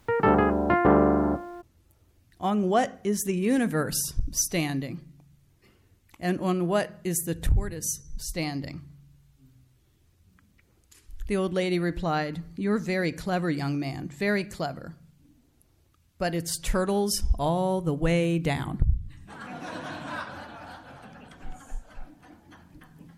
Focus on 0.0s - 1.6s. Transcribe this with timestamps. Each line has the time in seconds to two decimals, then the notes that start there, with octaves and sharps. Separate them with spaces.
0.08 A#4
0.23 D2 D3 G3 A4
0.38 G#4
0.70 F4
0.85 D2 D3 G3